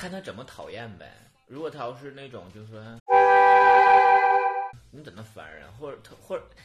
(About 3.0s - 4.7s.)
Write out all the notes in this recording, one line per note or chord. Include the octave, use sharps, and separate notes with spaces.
G4 B4 G5 G#5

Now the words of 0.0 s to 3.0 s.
看他怎么讨厌呗。如果他要是那种，就是说